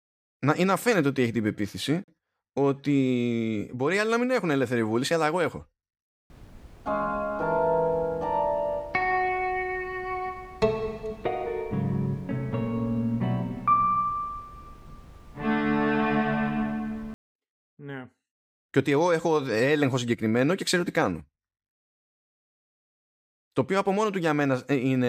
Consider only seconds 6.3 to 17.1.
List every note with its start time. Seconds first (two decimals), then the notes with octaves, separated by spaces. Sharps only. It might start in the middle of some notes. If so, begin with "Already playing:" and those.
6.86 G#3 C#4 F5
7.39 E3 A#4 G#5 A5
8.21 D5 A5 A#5
8.95 F#4
10.62 A3
11.25 F#4 A#4 D#5 F5 F#5
11.46 F#4 A4 A#4
11.71 G#2 C#3 F#3
12.29 C3 A3 C#4
12.53 A#2 A3 A#3 C#4 C#5
13.20 B2 F#3 G3 C4 E4 F#4
13.68 D6
15.37 D3 A3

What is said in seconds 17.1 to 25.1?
Ναι. Και ότι εγώ έχω έλεγχο συγκεκριμένο και ξέρω τι κάνω. Το οποίο από μόνο του για μένα ε, είναι